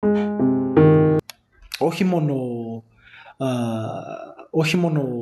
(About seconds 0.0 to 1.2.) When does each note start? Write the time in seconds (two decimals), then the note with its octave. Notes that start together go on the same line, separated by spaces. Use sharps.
0.03 G#3
0.39 C3
0.77 D#3